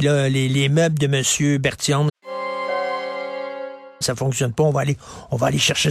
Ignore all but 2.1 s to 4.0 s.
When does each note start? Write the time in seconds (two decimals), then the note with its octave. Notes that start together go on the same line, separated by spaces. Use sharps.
2.25 G3 C#4 C5 C6
2.68 C#5 F#5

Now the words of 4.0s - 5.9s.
ça fonctionne pas. On va aller, on va aller chercher